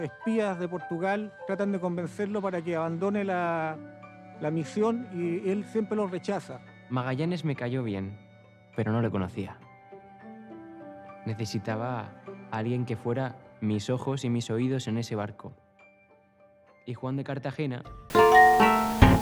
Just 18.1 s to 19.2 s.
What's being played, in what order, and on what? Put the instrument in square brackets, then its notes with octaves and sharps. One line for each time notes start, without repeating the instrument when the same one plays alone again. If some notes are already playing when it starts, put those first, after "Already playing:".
[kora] A#3 F4 [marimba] A4
[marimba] F#5 A#6
[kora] A3 A#4 E5
[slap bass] D1 F#2 C4 [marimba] G#5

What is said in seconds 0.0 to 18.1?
espías de Portugal tratan de convencerlo para que abandone la, misión y él siempre los rechaza. Magallanes me cayó bien, pero no le conocía. Necesitaba alguien que fuera mis ojos y mis oídos en ese barco. Y Juan de Cartagena